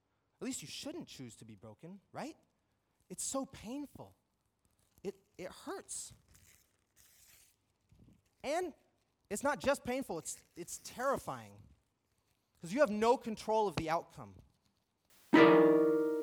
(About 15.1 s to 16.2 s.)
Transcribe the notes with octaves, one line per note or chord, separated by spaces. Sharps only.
D#4 E4 A#4 D5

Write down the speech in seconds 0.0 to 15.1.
At least you shouldn't choose to be broken, right? It's so painful. It, it hurts. And it's not just painful, it's, it's terrifying because you have no control of the outcome.